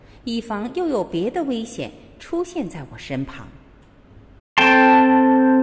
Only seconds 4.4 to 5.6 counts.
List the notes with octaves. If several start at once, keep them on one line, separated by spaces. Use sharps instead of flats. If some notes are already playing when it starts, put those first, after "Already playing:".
C4 A4 G5 A5 C6